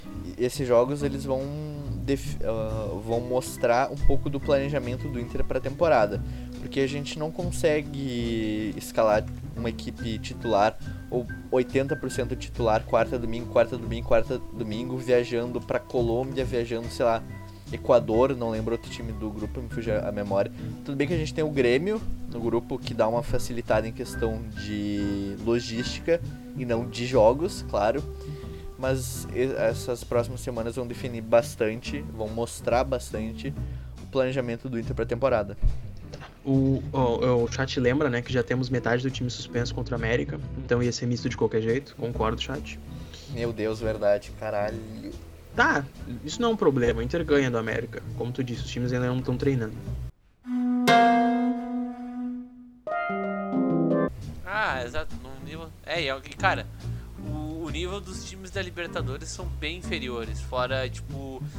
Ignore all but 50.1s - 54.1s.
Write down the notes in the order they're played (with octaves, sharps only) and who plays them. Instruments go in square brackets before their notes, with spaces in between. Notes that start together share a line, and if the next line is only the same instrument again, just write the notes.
[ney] B3
[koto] A#3 C5
[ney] B3
[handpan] D#5 F5
G3
D#5
F3 G#3 C4
E3
G#3 C5 D5